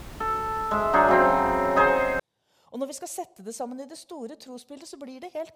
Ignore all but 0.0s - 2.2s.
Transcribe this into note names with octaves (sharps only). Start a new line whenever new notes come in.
A4
G#3 E5
F#3 D4 D#4 G#4
C#3 F#3 C4
D#4 G#4 C5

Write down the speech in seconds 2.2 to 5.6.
Og når vi skal sette det sammen i det store trosbildet, så blir det helt